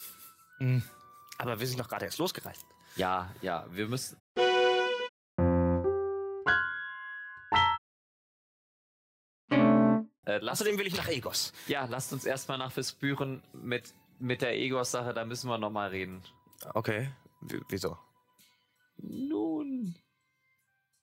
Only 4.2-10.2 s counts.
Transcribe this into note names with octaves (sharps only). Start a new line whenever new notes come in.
F#4 B4
F2
G4
C6 F6 F#6 G#6
A5 A#5 E6 B6 G7
C3 A3 C#4 D4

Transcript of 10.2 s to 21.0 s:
Äh, Außerdem will ich nach Egos. ja, lasst uns erstmal nach Verspüren mit mit der Egos-Sache, da müssen wir nochmal reden. Okay, w wieso? Nun.